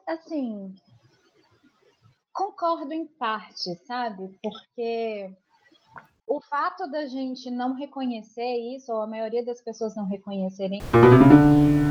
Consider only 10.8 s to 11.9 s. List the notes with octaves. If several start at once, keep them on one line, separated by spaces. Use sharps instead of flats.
A#2
B2
C3
C#3
D3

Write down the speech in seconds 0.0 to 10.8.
assim, concordo em parte, sabe? Porque o fato da gente não reconhecer isso, ou a maioria das pessoas não reconhecerem